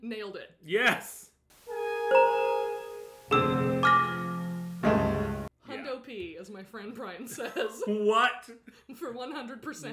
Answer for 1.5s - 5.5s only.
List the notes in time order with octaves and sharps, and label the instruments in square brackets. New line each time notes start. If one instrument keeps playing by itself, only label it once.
[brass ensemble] G#4 A#4 G#5
[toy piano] C5 A#5
[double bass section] F1 C4 [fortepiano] D3 [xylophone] G#4 E6
[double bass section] F3 [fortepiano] G#5 [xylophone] D6 F6 A#6
[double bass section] C#2 [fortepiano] G2 G#3 A3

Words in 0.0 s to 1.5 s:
Nailed it. Yes.